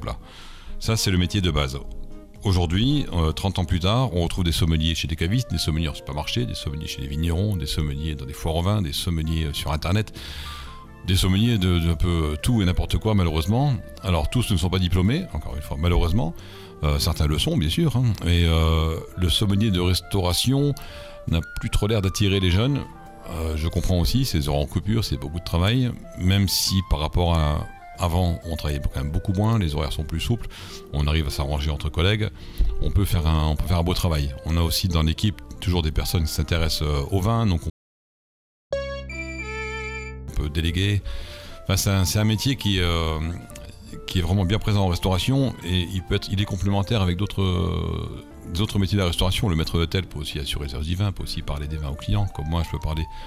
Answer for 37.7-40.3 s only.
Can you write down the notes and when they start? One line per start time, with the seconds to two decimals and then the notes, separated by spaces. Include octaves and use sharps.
38.73 C2 C#5
39.09 E4 D7
39.42 A4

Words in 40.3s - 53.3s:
peut déléguer. Enfin, c'est un, c'est métier qui, euh, qui est vraiment bien présent en restauration et il, peut être, il est complémentaire avec d'autres euh, métiers de la restauration. Le maître d'hôtel peut aussi assurer le service du vin, peut aussi parler des vins aux clients, comme moi je peux parler